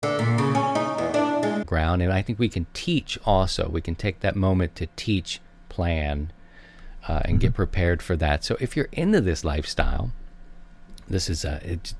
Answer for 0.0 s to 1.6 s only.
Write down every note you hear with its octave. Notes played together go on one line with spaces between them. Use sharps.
D3
A#2
C#3
C#4
D#4
E2
D4
G#3